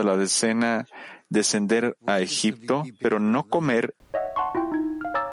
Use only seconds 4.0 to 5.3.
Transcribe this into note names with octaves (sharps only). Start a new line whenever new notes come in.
C#5 D#5 E5 F#5
F#5 A5 C6 C#6
E4 F4 E5 G5
D#4 G#6
F5 F6
C#5 G#5 A#5 D6 E6 A6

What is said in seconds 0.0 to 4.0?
la decena descender a Egipto, pero no comer